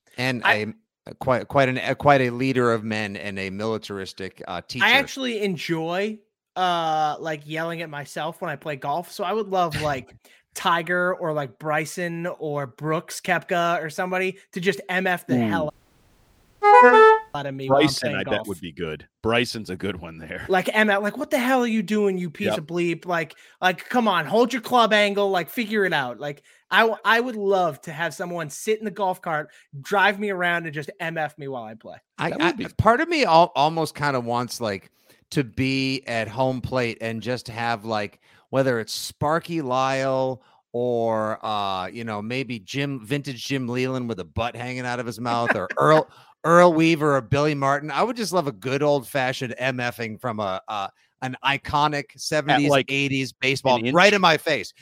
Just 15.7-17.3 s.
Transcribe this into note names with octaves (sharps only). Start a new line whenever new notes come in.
G#4
B4
B3
A4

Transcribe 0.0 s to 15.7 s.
and I- a a quite quite an quite a leader of men and a militaristic uh, teacher. I actually enjoy uh like yelling at myself when I play golf. So I would love like Tiger or like Bryson or Brooks Koepka or somebody to just MF the Ooh, hell